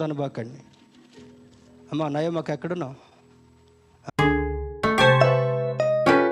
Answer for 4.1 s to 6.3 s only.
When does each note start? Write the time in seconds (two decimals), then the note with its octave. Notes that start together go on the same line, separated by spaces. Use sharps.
4.19 C#2 D3 G#4
4.83 A3 C#4
4.98 C3 G#3 G4 C5 G#5 A5 C#6
5.21 B4 E5
5.80 D#5
6.06 C#4 F4 G4 A4 B4